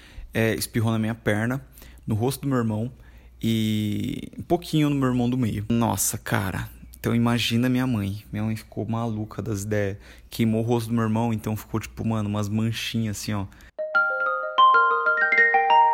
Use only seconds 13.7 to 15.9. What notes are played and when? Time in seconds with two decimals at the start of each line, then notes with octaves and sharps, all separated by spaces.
13.79 D#5
13.94 G5 F6
14.10 C5
14.20 F6
14.26 C5 D#6
14.43 D#5
14.58 G5 C6
14.74 A#4 F6
14.90 A#4 D#6
15.06 D#5 F6
15.17 A#6
15.21 G5 G6
15.32 C7
15.38 A#4 A#6
15.54 A#4 G5
15.69 D#5 A#5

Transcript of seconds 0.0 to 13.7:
é, espirrou na minha perna, no rosto do meu irmão e um pouquinho no meu irmão do meio. Nossa, cara. Então imagina minha mãe. Minha mãe ficou maluca das ideias. Queimou o rosto do meu irmão, então ficou tipo, mano, umas manchinhas assim, ó,